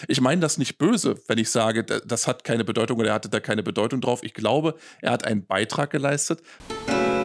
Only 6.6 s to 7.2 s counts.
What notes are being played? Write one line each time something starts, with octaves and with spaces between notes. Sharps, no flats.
A4
C#3 F#3 A3 E4 B4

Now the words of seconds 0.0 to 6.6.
Ich meine das nicht böse, wenn ich sage, das hat keine Bedeutung oder er hatte da keine Bedeutung drauf. Ich glaube, er hat einen Beitrag geleistet.